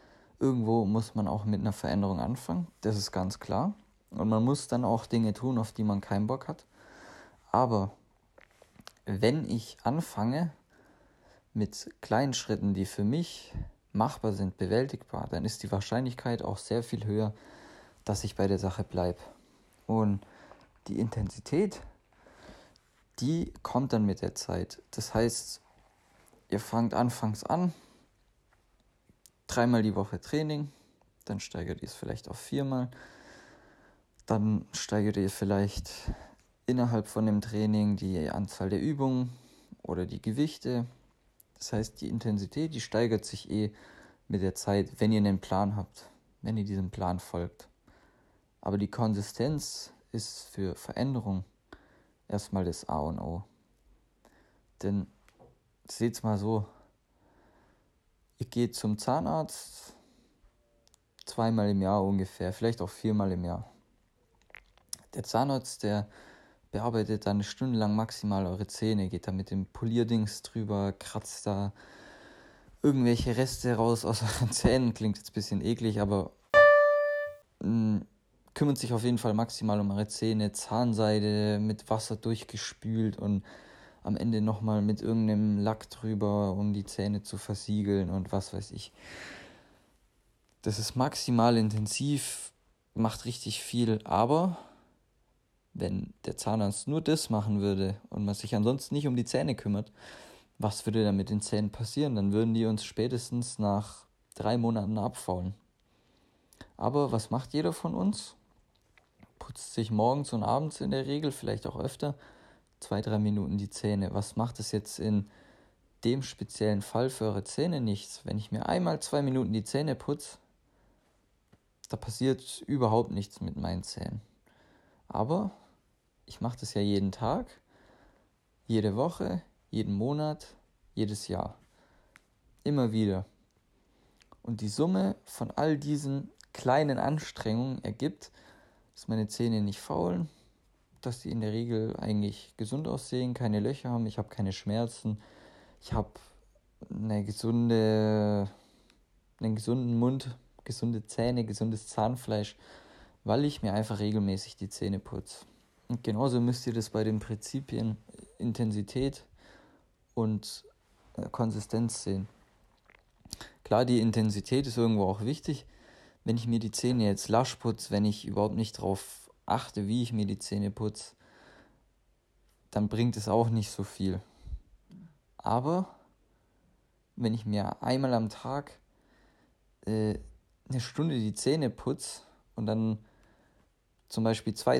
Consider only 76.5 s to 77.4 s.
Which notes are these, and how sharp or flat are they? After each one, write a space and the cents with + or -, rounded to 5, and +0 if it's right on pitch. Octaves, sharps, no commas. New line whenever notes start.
D5 -10